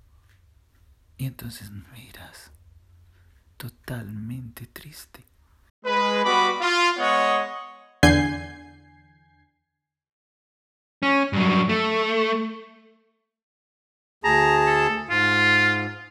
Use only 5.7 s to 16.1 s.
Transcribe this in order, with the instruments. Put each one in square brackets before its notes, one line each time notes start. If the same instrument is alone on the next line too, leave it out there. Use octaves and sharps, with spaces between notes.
[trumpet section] G#3 B4
G3 B3 F#4 B4 B5 D6
F4
G#3 B3 C#5 D#5 F#5
[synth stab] E2 D3 G#5 G6 G#6 C7
[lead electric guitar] C#4
G2 F#3
A3
[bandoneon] D2 G#4 A5 [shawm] A#5
[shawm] A4
[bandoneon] G#2 [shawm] F4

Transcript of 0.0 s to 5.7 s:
Y entonces me dirás, totalmente triste